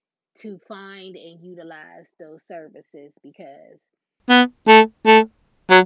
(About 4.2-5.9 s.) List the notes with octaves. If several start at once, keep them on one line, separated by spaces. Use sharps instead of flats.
B3
A3
A3
F#3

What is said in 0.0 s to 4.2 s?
to find and utilize those services because